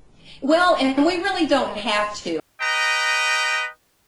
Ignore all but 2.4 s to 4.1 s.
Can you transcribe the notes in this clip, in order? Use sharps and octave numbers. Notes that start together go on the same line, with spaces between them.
B4 D#5 G5 A#5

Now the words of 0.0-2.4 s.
Well, and we really don't have to.